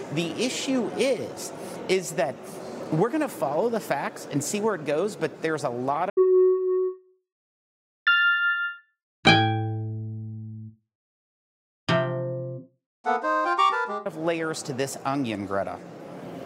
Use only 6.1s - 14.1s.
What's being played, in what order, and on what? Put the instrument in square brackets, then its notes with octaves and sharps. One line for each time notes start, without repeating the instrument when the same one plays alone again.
[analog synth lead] F#4
[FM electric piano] F6 A6
[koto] A2 G5 G#5
[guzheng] C3 F3 G5
[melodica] A#3 B3 A4 F#5
D#4 C5
F4 G5
G4 A#5 C#6 D6
A#4 B4 A5
G#3 G4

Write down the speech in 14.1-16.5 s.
of layers to this onion, Greta.